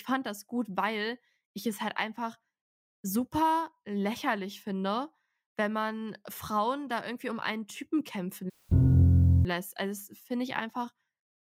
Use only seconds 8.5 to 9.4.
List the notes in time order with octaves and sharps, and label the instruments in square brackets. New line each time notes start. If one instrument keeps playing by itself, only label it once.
[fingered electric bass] F2 C3